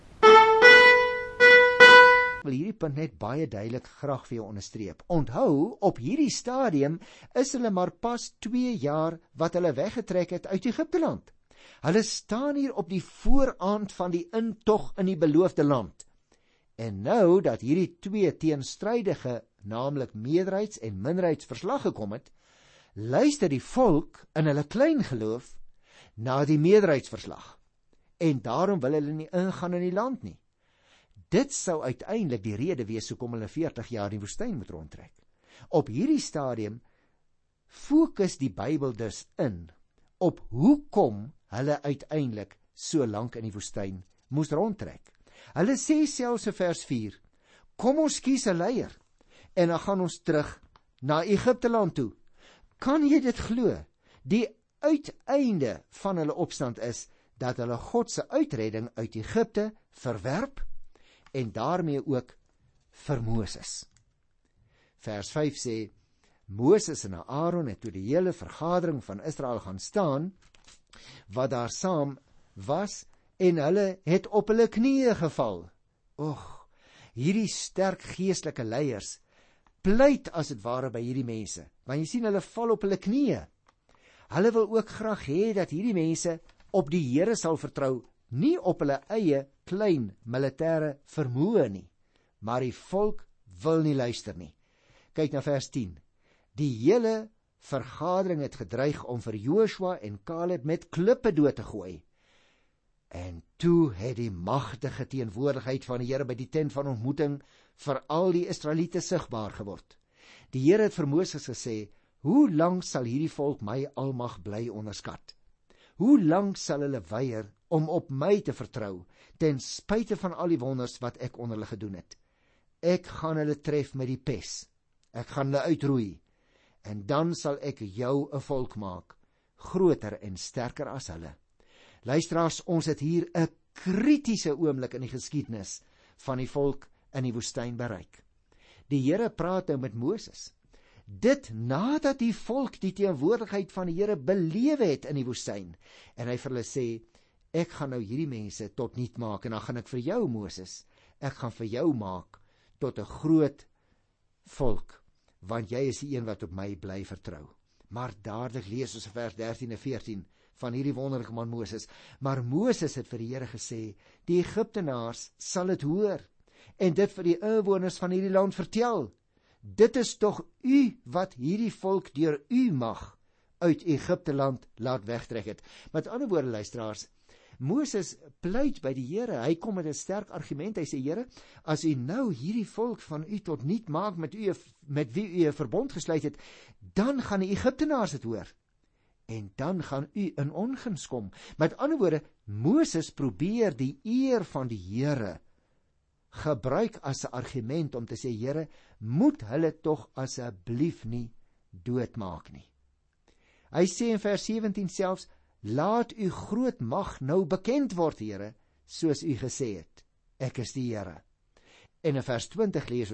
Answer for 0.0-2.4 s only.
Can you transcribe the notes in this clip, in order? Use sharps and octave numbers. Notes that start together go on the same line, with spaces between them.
A4
B4
B4
B4